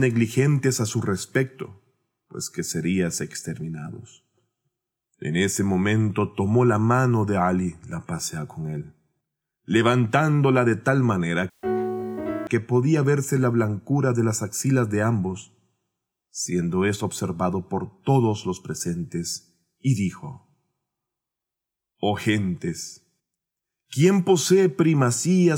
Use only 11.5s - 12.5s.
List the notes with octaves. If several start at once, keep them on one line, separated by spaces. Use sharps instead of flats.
A2 F#4
A2
D#4
E4